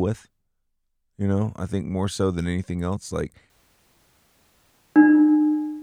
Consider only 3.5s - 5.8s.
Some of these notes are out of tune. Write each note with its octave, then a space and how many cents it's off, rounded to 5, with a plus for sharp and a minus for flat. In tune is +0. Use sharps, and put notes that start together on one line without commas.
D#4 -45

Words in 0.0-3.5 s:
with? You know, I think more so than anything else, like